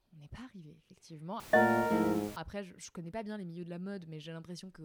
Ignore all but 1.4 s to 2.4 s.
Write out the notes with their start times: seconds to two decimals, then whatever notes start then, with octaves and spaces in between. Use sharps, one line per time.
1.53 A#2 A3 A#4 D#5 F#5
1.90 G#2 F3 A3 E4